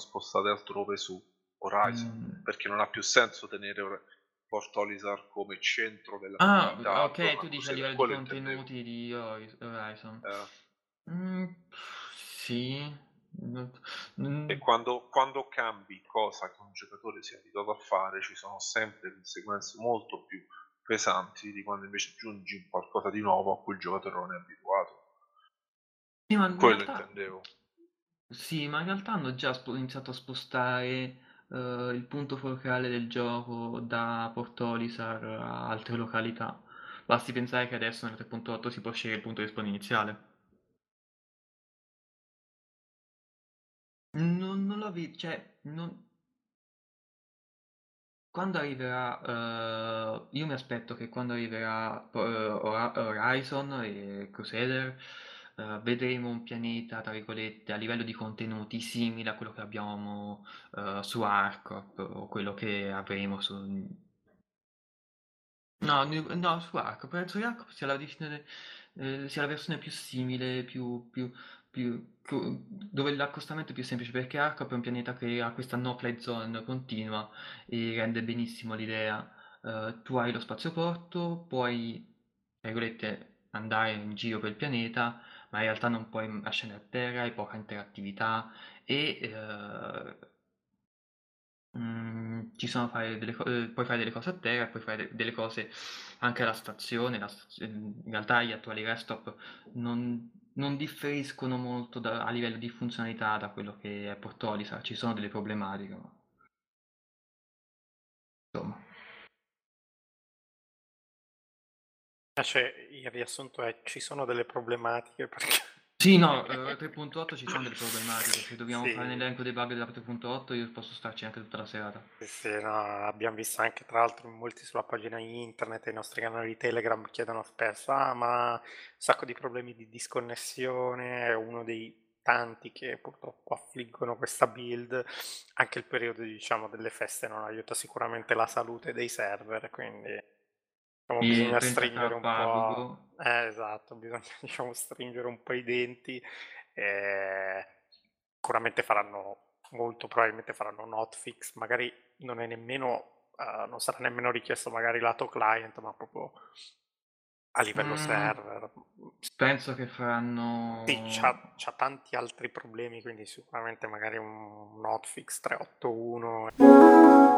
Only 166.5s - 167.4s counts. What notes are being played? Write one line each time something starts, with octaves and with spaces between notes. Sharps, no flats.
B3 C#4 G#4 C#5
E4
C#4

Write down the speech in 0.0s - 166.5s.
spostate altrove su Horizon, Mm. perché non ha più senso tenere Or- Port Olisar come centro Ah, dell'attività. ok, tu dici a livello di quello intendevo. contenuti di Hori- Horizon. Eh, Mm, sì. E quando, quando cambi cosa che un giocatore si è abituato a fare, ci sono sempre conseguenze molto più pesanti di quando invece aggiungi qualcosa di nuovo a cui il giocatore non è abituato. sì, ma in Quello realtà- intendevo. Sì, ma in realtà hanno già spo- iniziato a spostare eh, il punto focale del gioco da Portolisar a altre località. Basti pensare che adesso nel 3.8 si può scegliere il punto di spawn iniziale. Non, non l'ho visto, cioè, non... Quando arriverà, eh, io mi aspetto che quando arriverà eh, Hora- Horizon e Crusader, eh, vedremo un pianeta, tra virgolette, a livello di contenuti simile a quello che abbiamo eh, su Arcorp o quello che avremo su... No, no, su Arcorp, penso che Arcorp sia la, eh, sia la versione più simile, più, più, più- dove l'accostamento è più semplice, perché Arcorp è un pianeta che ha questa no-fly zone continua e rende benissimo l'idea. Eh, tu hai lo spazioporto, puoi, andare in giro per il pianeta, ma in realtà non puoi scendere a terra, hai poca interattività e eh, mm, ci sono fare delle co- eh, puoi fare delle cose a terra, puoi fare de- delle cose anche alla stazione. la in realtà gli attuali restop non, non differiscono molto da- a livello di funzionalità da quello che è Portolisa, ci sono delle problematiche, ma insomma. Cioè, il riassunto è ci sono delle problematiche perché... Sì, no, eh, 3.8 ci sono delle problematiche, se dobbiamo Sì. fare un elenco dei bug della 3.8 io posso starci anche tutta la serata. Sì, sì, no, abbiamo visto anche tra l'altro molti sulla pagina internet e i nostri canali di Telegram chiedono spesso, ah ma un sacco di problemi di disconnessione, è uno dei tanti che purtroppo affliggono questa build, anche il periodo diciamo delle feste non aiuta sicuramente la salute dei server, quindi diciamo, bisogna 30k stringere un po'... Eh, esatto, bisogna diciamo stringere un po' i denti e sicuramente faranno molto probabilmente faranno un hotfix, magari non è nemmeno eh, non sarà nemmeno richiesto magari lato client, ma proprio a livello Mm. server. Penso che faranno... Sì, c'ha, c'ha tanti altri problemi, quindi sicuramente magari un, un hotfix 381